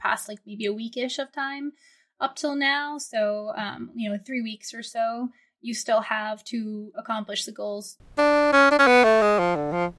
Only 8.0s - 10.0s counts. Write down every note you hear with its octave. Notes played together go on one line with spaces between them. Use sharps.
D4
C#4
D4
C#4
B3
A3
G#3
F3
D3
F3